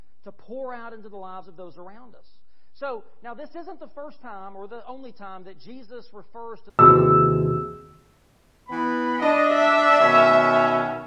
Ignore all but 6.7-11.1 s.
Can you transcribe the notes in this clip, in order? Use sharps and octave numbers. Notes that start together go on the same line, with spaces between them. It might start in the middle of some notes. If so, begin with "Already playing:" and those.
D#2 C3 E3 F#4 G#4 E6
E3 B3 B5
D4 D#5
E5
B2 D#3 C#4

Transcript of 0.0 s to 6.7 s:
to pour out into the lives of those around us. So, now this isn't the first time or the only time that Jesus refers to